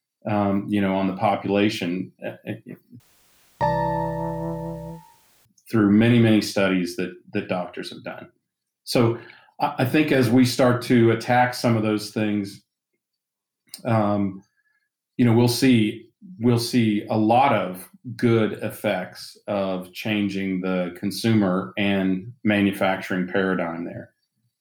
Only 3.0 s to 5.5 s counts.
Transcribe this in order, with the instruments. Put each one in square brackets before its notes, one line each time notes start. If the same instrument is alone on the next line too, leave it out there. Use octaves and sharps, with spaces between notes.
[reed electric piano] C2 D5 [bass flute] E3 [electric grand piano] A5 A#5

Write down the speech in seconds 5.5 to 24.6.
through many many studies that that doctors have done so I think as we start to attack some of those things, um, you know, we'll see we'll see a lot of good effects of changing the consumer and manufacturing paradigm there.